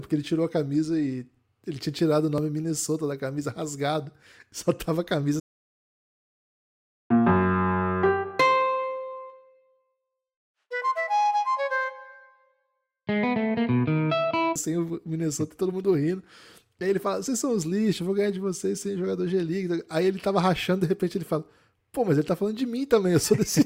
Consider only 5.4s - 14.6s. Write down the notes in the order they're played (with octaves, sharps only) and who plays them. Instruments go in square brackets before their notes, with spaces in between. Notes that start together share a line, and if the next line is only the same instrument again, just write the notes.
[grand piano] A#2
F#2
G4
[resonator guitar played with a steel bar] C5
[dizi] B4
C6
E5
G#5
G#5
C6
C#5
C5
[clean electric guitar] G#3
B3
A3
A#3
B2
D#3
E5
E4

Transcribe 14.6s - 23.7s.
sem o Minnesota e todo mundo rindo. E aí ele fala: vocês são os lixos, eu vou ganhar de vocês sem jogador G-League. Aí ele tava rachando, de repente ele fala: pô, mas ele tá falando de mim também, eu sou desse